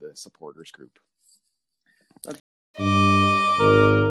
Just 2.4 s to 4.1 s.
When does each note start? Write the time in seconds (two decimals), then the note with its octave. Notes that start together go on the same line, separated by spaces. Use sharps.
2.79 G2 D#5 D6
3.60 G#1 A#4